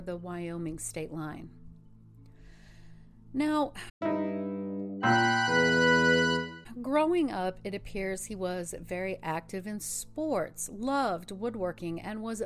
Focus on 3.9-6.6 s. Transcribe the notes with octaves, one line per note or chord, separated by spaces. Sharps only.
G2 D#4 E4
A#2 G5 B5 E6 F#6
E2 B4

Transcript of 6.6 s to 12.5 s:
growing up, it appears he was very active in sports, loved woodworking, and was